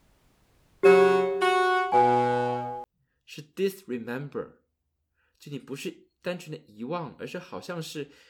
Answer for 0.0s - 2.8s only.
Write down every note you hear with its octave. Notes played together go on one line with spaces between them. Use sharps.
C#3 F#3 G4
F#4
B2 G#5